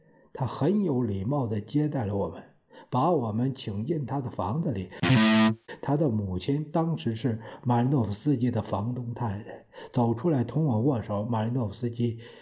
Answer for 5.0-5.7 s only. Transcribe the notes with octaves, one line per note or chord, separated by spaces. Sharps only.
F2
C3
A2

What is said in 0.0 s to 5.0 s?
他很有礼貌地接待了我们，把我们请进他的房子里。